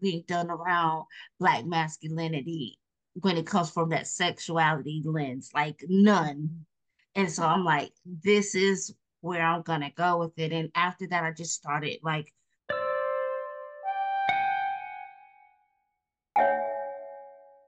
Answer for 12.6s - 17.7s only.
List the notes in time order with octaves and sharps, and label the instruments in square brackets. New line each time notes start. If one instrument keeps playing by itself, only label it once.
[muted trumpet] C5 [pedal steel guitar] D5 E6
[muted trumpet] G5
[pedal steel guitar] F#5 G#5
[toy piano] C#5 E5 F#5 G#5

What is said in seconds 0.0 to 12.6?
being done around Black masculinity when it comes from that sexuality lens, like none. And so I'm like, this is where I'm gonna go with it. And after that, I just started like